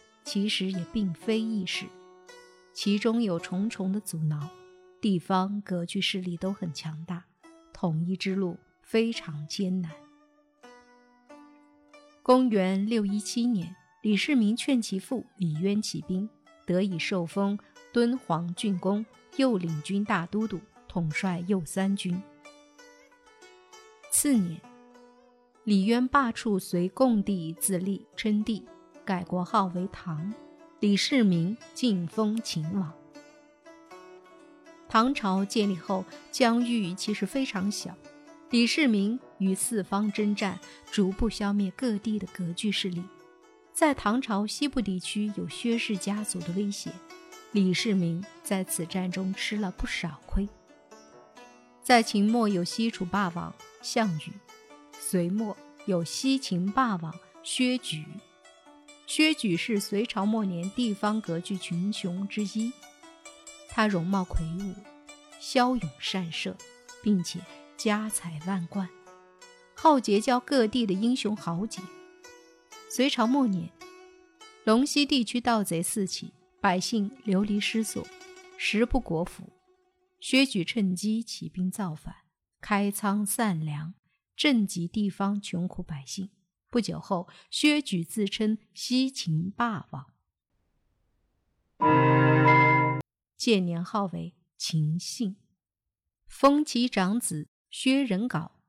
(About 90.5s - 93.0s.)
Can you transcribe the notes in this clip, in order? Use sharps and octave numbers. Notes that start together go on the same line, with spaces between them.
C3 D#3 B5
B5 C7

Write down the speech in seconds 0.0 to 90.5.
其实也并非易事，其中有重重的阻挠，地方割据势力都很强大，统一之路。非常艰难。公元六一七年，李世民劝其父李渊起兵，得以受封敦煌郡公，右领军大都督，统帅右三军。次年，李渊罢黜隋共帝，自立称帝，改国号为唐。李世民晋封秦王。唐朝建立后，疆域其实非常小。李世民与四方征战，逐步消灭各地的割据势力。在唐朝西部地区有薛氏家族的威胁，李世民在此战中吃了不少亏。在秦末有西楚霸王项羽，隋末有西秦霸王薛举。薛举是隋朝末年地方割据群雄之一，他容貌魁梧，骁勇善射，并且。家财万贯，好结交各地的英雄豪杰。隋朝末年，陇西地区盗贼四起，百姓流离失所，食不果腹。薛举趁机起兵造反，开仓散粮，赈济地方穷苦百姓。不久后，薛举自称西秦霸王，